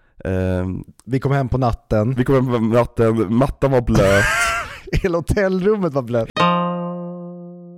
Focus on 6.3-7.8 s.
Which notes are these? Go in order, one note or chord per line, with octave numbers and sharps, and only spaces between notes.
F3 D#5